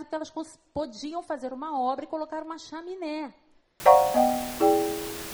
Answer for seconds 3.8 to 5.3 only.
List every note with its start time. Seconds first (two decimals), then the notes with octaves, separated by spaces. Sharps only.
3.86 C5 D5 F5 F#5 A#5 C#6
4.14 B3 D#5 F#5 G5
4.60 E4 G#4 D5 G5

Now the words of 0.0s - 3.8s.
porque elas podiam fazer uma obra e colocar uma chaminé.